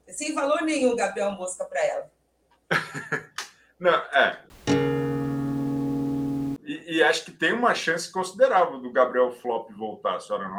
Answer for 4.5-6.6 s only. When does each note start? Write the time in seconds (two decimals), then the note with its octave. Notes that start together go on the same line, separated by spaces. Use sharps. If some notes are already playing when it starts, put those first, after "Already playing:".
4.67 D#2 A#2 C#3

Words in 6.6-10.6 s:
E, e, acho que tem uma chance considerável do Gabriel Flop voltar, a senhora não